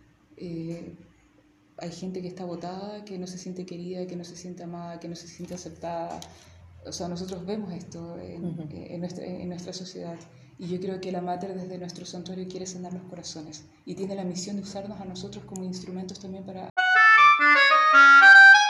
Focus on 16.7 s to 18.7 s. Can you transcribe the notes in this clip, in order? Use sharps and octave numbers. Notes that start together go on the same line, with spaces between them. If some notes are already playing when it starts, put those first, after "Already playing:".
F#5
A4
D6
D4
C#5
D#5
C#4
G5
G5
G#5